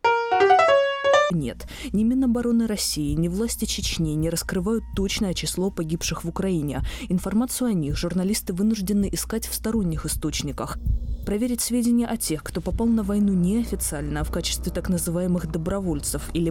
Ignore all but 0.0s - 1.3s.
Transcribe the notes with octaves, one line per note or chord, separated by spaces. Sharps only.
A#4
F#4
G4
F#5
E5
C#5
C#5
D5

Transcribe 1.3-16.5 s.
нет. Ни Минобороны России, ни власти Чечни не раскрывают точное число погибших в Украине. Информацию о них журналисты вынуждены искать в сторонних источниках. Проверить сведения о тех, кто попал на войну неофициально, а в качестве так называемых добровольцев или